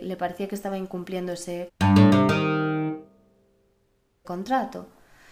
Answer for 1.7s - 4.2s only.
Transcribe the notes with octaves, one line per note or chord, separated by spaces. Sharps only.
G2
A2
C3
D#3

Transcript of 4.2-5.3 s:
contrato.